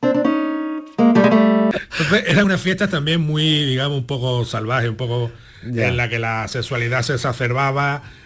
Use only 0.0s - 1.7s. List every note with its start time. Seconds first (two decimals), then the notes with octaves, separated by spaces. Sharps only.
0.03 C4 D4
0.14 C4 D4
0.24 C#4 D#4
0.98 G#3 A#3
1.15 G3 A3
1.24 G#3
1.31 G3 A3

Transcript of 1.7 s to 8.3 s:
Entonces, eran unas fiestas también muy, digamos, un poco salvaje, un poco Ya. en la que la sexualidad se exacerbaba,